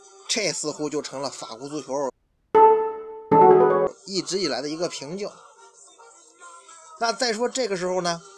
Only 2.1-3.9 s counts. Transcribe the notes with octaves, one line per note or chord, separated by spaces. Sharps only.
A4
E3 G#3 C#4 A4
F#4
G#4
B4
C#5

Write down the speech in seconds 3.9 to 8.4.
一直以来的一个瓶颈。那再说这个时候呢，